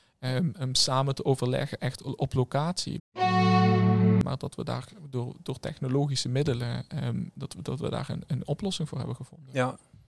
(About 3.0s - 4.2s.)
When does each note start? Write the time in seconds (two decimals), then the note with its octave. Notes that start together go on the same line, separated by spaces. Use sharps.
3.18 A2 F#3 A3 F#4